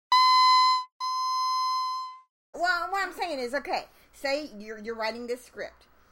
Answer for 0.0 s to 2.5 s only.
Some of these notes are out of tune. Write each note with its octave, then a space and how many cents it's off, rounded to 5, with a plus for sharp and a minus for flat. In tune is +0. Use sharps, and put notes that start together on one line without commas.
C6 -45
C6 -30